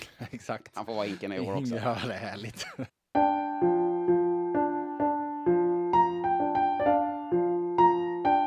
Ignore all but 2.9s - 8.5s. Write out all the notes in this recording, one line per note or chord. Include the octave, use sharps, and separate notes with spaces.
D4 G5
F3
F3
D4
D4
F3
F3 A#5
G5
D4
G5
D5
D4 F5
F3
F3 A#5
D4 G5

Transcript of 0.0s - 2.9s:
exakt. Han får vara Hinken i år också. Ja, det är härligt.